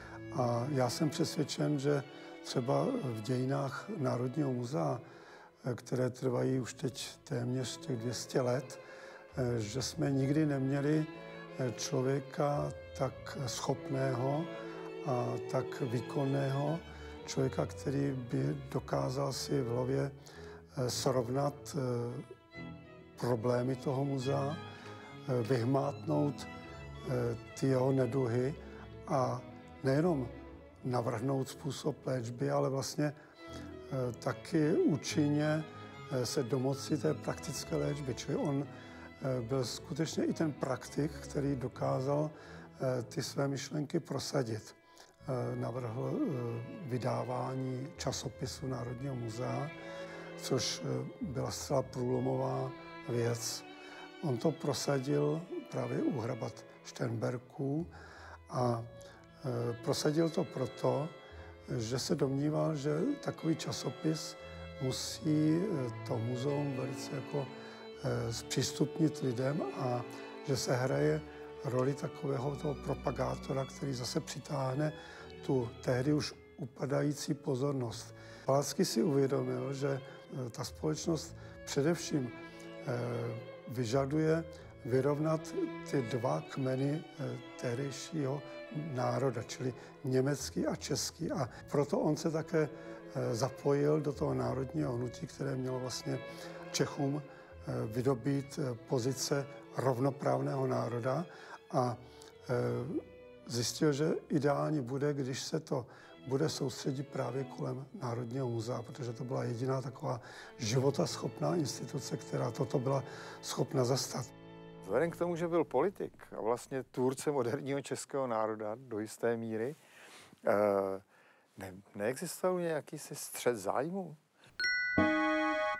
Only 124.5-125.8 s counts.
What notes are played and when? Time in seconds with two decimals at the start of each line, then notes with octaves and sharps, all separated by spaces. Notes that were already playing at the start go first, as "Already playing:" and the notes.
124.60 F#6 B6
124.98 D#4 D#5 G#5 C#6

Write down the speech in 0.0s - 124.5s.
A já jsem přesvědčen, že třeba v dějinách Národního muzea, které trvají už teď téměř těch 200 let, že jsme nikdy neměli člověka tak schopného a tak výkonného, člověka, který by dokázal si v hlavě srovnat eh, problémy toho muzea, vyhmátnout eh, ty jeho neduhy a nejenom navrhnout způsob léčby, ale vlastně eh, taky účinně eh, se domoci té praktické léčby. Čili on eh, byl skutečně i ten praktik, který dokázal ty své myšlenky prosadit. Navrhl vydávání časopisu Národního muzea, což byla zcela průlomová věc. On to prosadil právě u hrabat Štenberků a Eh, prosadil to proto, že se domníval, že takový časopis musí eh, to muzeum velice jako eh, zpřístupnit lidem a že se hraje roli takového toho propagátora, který zase přitáhne tu tehdy už upadající pozornost. Palacky si uvědomil, že ta společnost především vyžaduje vyrovnat ty dva kmeny tehdejšího národa, čili německý a český. A proto on se také eh, zapojil do toho národního hnutí, které mělo vlastně Čechům eh, vydobít eh, pozice rovnoprávného národa a zjistil, že ideální bude, když se to bude soustředit právě kolem Národního muzea, protože to byla jediná taková životaschopná instituce, která toto byla schopna zastat. Vzhledem k tomu, že byl politik a vlastně tvůrce moderního českého národa do jisté míry, eh, ne, neexistoval nějaký si střed zájmu,